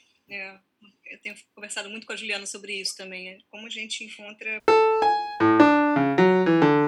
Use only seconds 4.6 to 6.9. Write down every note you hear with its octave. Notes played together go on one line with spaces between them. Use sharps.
A4
G#5
A2
D4
C#3
F#3
E3
D3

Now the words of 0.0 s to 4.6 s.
É, eu tenho conversado muito com a Juliana sobre isso também, é como a gente encontra